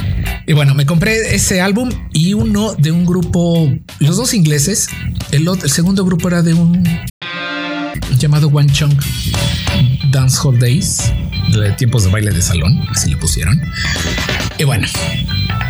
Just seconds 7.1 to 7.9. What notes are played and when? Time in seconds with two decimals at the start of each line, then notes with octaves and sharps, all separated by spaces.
7.22 F3 D4 F5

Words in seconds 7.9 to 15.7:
llamado One Chunk Dance Hall Days de tiempos de baile de salón, así le pusieron. Y bueno,